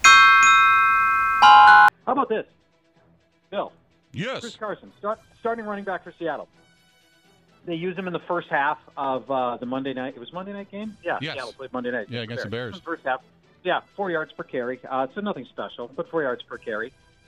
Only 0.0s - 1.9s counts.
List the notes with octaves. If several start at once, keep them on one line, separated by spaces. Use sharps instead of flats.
C#6 E6 G6 C7 D#7
E6 D#7
G#5 B5 C6 F6
F#6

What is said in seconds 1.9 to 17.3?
How about this, Bill? Yes. Chris Carson, start, starting running back for Seattle. They use him in the first half of uh, the Monday night. It was Monday night game. Yeah, Yes. Seattle played Monday night. Yeah, against the Bears. First half. Yeah, four yards per carry. Uh, so nothing special, but four yards per carry.